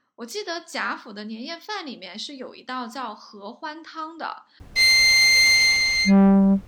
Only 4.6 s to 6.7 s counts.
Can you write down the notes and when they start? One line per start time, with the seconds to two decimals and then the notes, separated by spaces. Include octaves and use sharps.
4.77 C7
6.06 G3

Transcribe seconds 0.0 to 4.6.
我记得贾府的年夜饭里面是有一道叫合欢汤的，